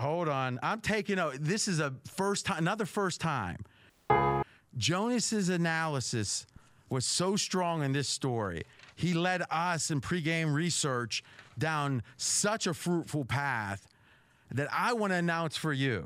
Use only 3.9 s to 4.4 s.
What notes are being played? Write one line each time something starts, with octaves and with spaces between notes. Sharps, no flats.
C#2 G#4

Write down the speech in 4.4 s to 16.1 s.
Jonas's analysis was so strong in this story. He led us in pregame research down such a fruitful path that I want to announce for you.